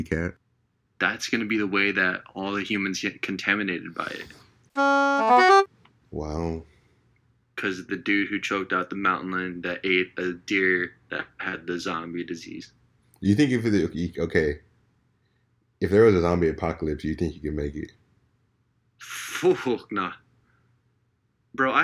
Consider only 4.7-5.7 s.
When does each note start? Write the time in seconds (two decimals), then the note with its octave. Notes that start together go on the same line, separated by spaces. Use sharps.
4.77 C#4
5.18 A3
5.29 B3
5.38 F#4
5.49 G4